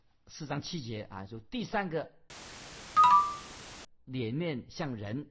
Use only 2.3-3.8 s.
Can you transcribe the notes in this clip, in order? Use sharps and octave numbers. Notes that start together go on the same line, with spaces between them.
D#6
B5
D6